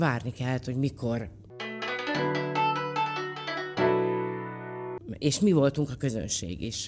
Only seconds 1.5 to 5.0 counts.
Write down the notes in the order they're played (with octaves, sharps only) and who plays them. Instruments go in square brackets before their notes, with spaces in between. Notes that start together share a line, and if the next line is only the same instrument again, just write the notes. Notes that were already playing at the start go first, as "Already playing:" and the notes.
Already playing: [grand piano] B2
[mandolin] A3
A3
B3
B3
D4
[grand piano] D3 F#3 B3 [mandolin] E4
[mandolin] E4
A4
B4
A4
A4
F#4
A4
E4
F#4
[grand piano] B2 F#3 D4 A4 E5 [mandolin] E4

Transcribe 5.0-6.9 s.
és mi voltunk a közönség is